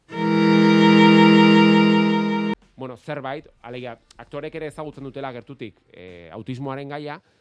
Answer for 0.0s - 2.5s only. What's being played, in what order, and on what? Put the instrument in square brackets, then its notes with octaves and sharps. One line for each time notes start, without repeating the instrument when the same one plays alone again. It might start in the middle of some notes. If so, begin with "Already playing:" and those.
[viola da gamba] E3 G#3 A#4